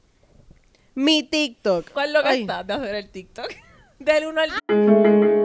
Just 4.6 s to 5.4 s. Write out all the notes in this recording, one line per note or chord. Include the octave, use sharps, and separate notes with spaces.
G#3
A3
G#3
G#3